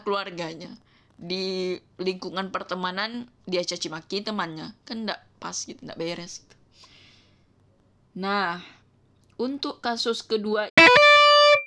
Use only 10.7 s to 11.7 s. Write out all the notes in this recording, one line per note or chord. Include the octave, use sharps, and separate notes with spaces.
E4
B4
D5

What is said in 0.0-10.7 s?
keluarganya. Di lingkungan pertemanan dia caci maki temannya. Kan enggak pas gitu, enggak beres gitu. Nah, untuk kasus kedua